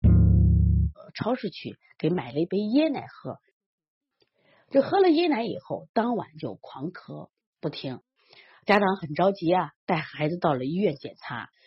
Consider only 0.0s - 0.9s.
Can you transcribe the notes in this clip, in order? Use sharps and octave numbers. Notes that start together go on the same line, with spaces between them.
D2 G#2 F3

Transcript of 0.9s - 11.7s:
超市去，给买了一杯椰奶喝。这喝了椰奶以后，当晚就狂咳不停，家长很着急啊，带孩子到了医院检查。